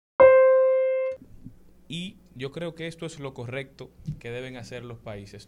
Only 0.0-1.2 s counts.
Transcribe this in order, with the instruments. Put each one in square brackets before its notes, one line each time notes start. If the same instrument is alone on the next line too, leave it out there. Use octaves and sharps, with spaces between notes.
[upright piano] C5